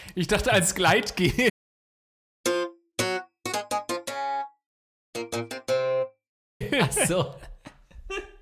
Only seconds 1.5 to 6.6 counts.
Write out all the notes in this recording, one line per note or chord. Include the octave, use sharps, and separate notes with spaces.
F3 F4
F#3 F#4
F#4
G#3 G#4
G#3 G#4
F3 F4
C#3 C#4
A#2 A#3
A#2 A#3
C3 C4
C3 C4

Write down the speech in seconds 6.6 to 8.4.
Ach so.